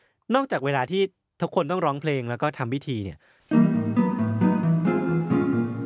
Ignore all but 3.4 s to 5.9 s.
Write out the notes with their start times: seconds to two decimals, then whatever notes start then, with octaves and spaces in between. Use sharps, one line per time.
3.51 E3 G3 A#3 D#4
3.74 A2
3.97 F#3 B3
4.19 A2
4.41 F#3 B3 D#4
4.63 E3
4.85 G#3 C4 F4 G#4
5.08 E2
5.30 B2 G#3 C#4 F4
5.53 A#2